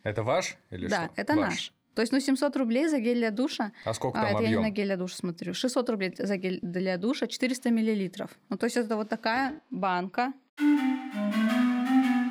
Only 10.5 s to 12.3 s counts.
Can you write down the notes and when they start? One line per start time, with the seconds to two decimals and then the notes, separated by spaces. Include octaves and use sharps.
10.59 D4
10.77 C4
11.12 G#3
11.31 A3
11.49 B3
11.85 C4
12.03 B3